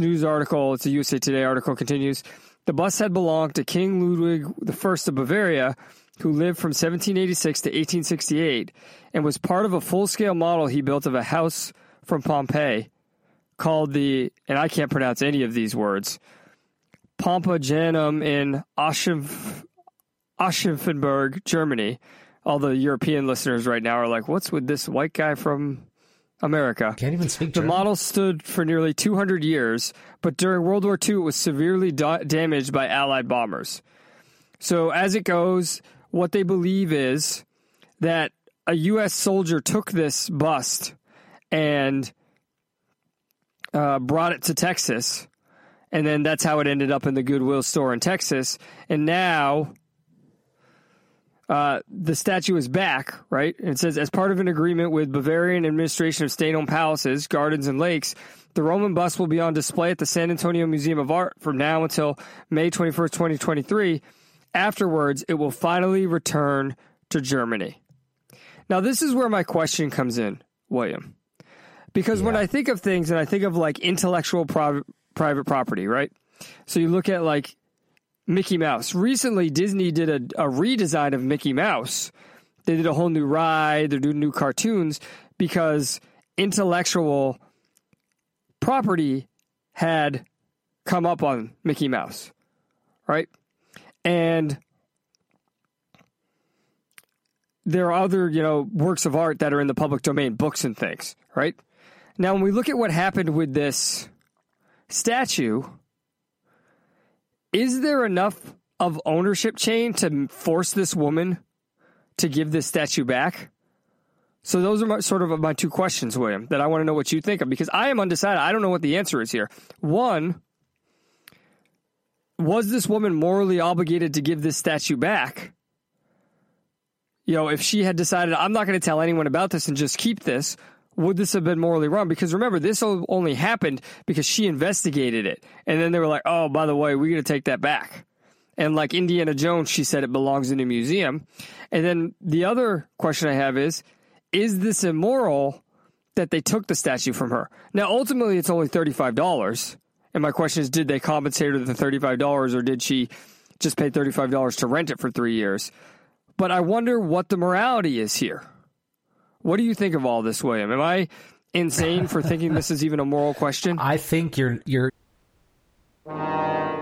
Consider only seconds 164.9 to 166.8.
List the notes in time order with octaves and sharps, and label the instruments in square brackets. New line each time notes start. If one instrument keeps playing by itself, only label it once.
[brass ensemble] G1 F#2 B2 D#3